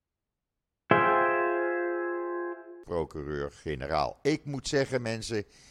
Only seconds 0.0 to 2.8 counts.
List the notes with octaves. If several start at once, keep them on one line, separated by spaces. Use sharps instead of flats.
F4 G#4 C5 E5 G5